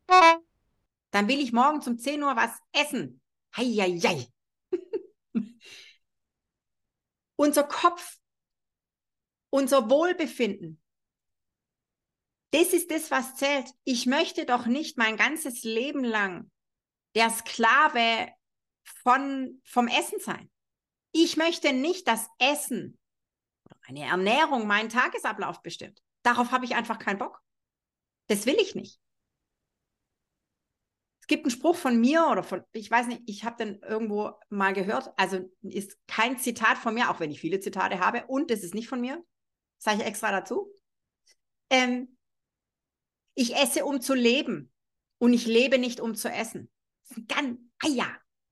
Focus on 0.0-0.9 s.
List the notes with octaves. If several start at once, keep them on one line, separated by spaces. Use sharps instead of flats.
F#4
E4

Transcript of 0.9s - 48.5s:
dann will ich morgen um 10 Uhr was essen. Heieiei. unser Kopf, unser Wohlbefinden, das ist das, was zählt. Ich möchte doch nicht mein ganzes Leben lang der Sklave von, vom Essen sein. Ich möchte nicht, dass Essen oder eine Ernährung meinen Tagesablauf bestimmt. Darauf habe ich einfach keinen Bock. Das will ich nicht. Gibt einen Spruch von mir oder von, ich weiß nicht, ich habe den irgendwo mal gehört, also ist kein Zitat von mir, auch wenn ich viele Zitate habe, und es ist nicht von mir, sage ich extra dazu. Ähm, ich esse, um zu leben und ich lebe nicht, um zu essen. Ganz, ah ja,